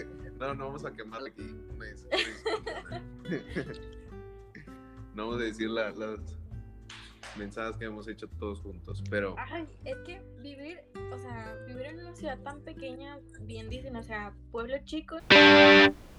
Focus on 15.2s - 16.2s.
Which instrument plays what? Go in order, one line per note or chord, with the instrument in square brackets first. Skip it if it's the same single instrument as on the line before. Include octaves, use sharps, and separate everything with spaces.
[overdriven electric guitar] G3 D4